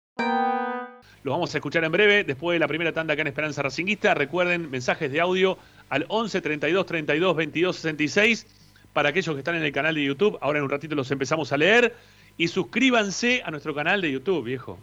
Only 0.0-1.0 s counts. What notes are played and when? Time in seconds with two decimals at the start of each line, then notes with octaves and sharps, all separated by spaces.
0.19 A#3 B3 G5